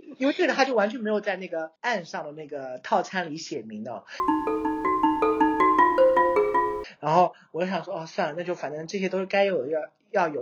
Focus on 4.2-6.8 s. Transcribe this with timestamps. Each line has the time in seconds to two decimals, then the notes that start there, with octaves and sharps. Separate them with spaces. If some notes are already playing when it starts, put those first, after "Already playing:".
Already playing: F#4
4.28 D#4
4.47 A4
4.65 D#4
4.85 F#4
5.03 D#4
5.22 A4
5.40 D#4
5.60 F#4
5.79 F4
5.98 C5
6.17 F4
6.36 G#4
6.54 F4